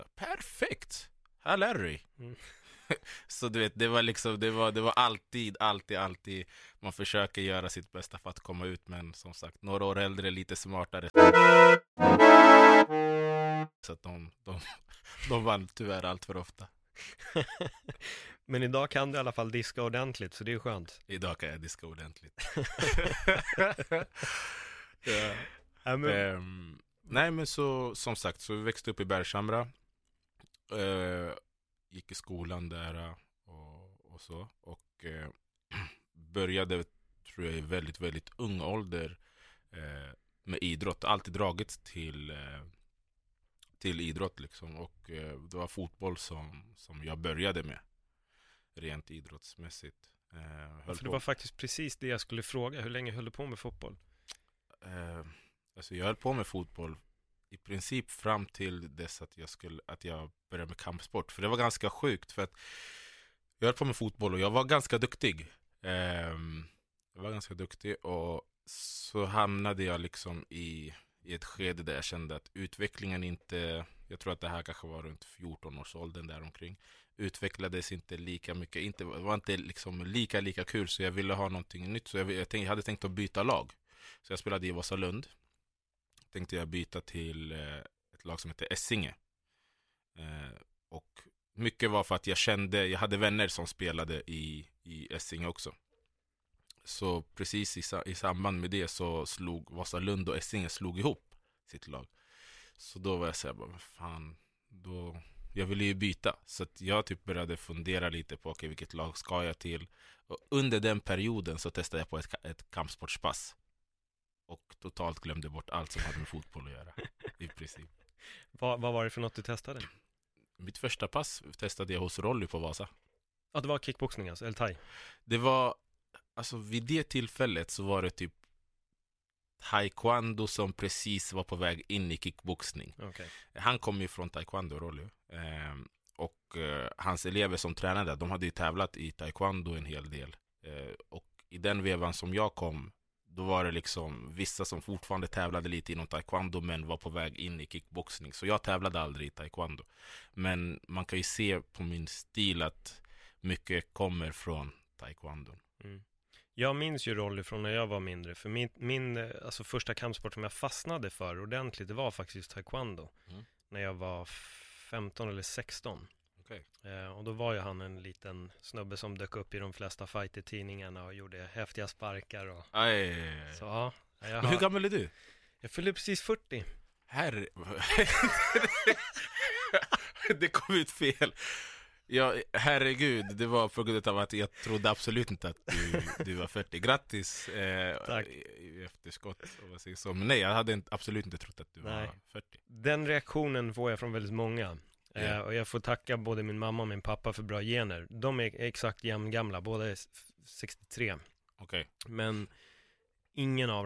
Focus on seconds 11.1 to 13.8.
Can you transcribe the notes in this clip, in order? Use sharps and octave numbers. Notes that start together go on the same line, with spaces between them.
F2 D#4 E4 A4 B4
F3 A#4 B4 E5
F#2 A2 E3 F3 B3 D#4
A3 C#4 D#4 E4 A4 E5
D#3